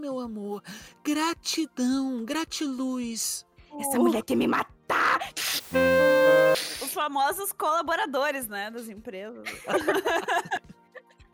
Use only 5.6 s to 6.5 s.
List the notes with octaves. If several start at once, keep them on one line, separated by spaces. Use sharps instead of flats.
F2 C5
D4
D#3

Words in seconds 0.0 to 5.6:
meu amor. Gratidão, gratiluz. Essa mulher quer me matar.